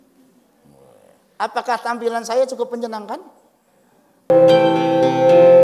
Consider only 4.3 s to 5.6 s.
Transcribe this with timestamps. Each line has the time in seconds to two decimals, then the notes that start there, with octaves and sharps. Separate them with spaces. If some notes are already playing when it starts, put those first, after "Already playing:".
Already playing: C3 E3 C4
4.48 A3 G5
4.76 C3
5.03 C3
5.29 F3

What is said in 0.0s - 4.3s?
Apakah tampilan saya cukup menyenangkan?